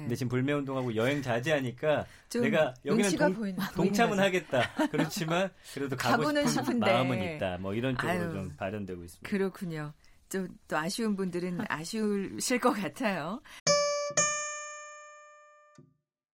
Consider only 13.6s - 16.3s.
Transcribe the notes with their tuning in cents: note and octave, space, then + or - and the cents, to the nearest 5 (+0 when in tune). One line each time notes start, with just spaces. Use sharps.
D5 -20
D5 +25